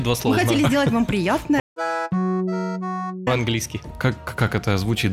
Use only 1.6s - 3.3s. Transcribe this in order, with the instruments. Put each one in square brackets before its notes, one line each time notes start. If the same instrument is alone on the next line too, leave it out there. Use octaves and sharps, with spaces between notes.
[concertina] E4 B4 E5 G#5
[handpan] F#3 [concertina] F#4
[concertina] A#4 E5
F#4